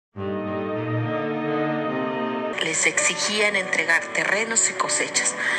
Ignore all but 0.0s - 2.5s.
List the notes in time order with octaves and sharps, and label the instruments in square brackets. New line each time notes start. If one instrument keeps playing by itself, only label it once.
[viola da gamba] G2 [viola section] A#3 D#4 A4 D#5
[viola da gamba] G2
A#2
D3
D3
C3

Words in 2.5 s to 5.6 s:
Les exigían entregar terrenos y cosechas,